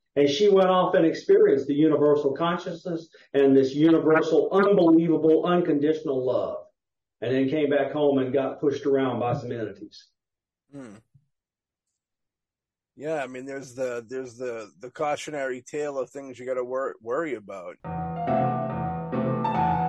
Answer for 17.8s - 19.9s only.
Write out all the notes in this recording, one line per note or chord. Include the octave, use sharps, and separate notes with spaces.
E2
F5
C3 E3 A3 E5 F#5
E2
C3 E3 A3
A5
E2 F#5 G#5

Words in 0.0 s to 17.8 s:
And she went off and experienced the universal consciousness and this universal, unbelievable, unconditional love. And then came back home and got pushed around by some entities. Hmm. Yeah, I mean, there's the there's the the cautionary tale of things you got to wor- worry about.